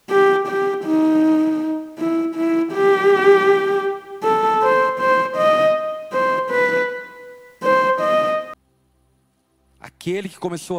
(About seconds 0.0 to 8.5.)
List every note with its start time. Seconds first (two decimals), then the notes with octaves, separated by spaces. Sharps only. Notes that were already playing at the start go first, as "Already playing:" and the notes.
0.10 G4
0.48 G4
0.85 D#4
1.99 E4
2.36 E4
2.73 G4
4.24 A4
4.63 C5
5.00 C5
5.38 D#5
6.13 C5
6.51 B4
7.63 C5
8.02 D#5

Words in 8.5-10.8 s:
Aquele que começou